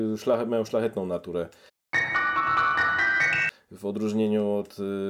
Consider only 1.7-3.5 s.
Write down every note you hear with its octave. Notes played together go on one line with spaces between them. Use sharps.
A#6 C#7
D6 F#6
C#6 E6
E6
D6 F#6
F#6 A#6
G6 B6
A#6 C#7
E7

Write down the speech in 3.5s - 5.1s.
W odróżnieniu od